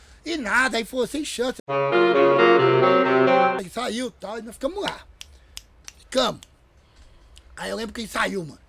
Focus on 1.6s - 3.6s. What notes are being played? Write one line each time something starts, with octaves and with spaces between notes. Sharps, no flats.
C#3
F#3 A#3 F4
C#3
F#3 A#3 F4
C3
F#3 C4
C3
F#3 C4